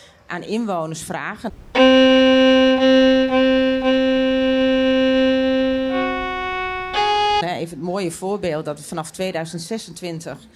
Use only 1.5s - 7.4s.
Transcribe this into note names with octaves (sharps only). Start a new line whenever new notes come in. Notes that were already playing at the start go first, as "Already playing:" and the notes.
C4
C4
C4
C4
F#4
G#4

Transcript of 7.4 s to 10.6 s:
Hè. Even het mooie voorbeeld dat vanaf 2026